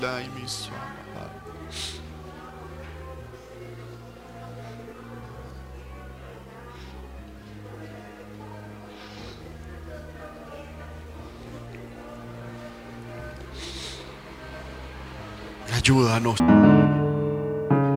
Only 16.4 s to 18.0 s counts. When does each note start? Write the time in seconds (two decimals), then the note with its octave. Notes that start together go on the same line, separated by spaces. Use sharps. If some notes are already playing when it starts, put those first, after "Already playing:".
Already playing: E2
16.48 G#2
16.63 D3
17.70 C#3